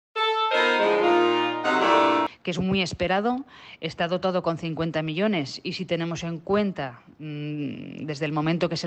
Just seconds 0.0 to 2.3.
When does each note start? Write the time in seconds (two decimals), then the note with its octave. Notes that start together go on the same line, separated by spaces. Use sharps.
0.16 A4
0.51 B3 D#4 F4 A#4 C5 D#5
0.79 A2 D3 F3 G#3
1.02 A#2 D#4 F4
1.64 C3 F#3 A3 D#4 F#5
1.80 G2 A#2 A3 D4 E4 G4